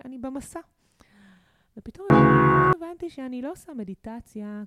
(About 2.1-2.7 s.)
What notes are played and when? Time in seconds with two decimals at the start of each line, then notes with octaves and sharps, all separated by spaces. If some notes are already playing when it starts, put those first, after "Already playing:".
Already playing: D2 C#3 E3 F#4